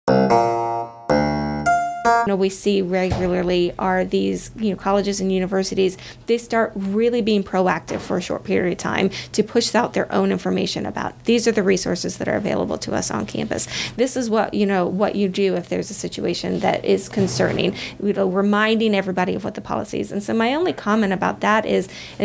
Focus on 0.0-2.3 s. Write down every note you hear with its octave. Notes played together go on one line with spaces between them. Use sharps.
C2
A#2
D2
F5
A#3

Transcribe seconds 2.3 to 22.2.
know, we see regularly are these, you know, colleges and universities. They start really being proactive for a short period of time to push out their own information about these are the resources that are available to us on campus. This is what you know what you do if there's a situation that is concerning. You know, reminding everybody of what the policies. And so my only comment about that is, it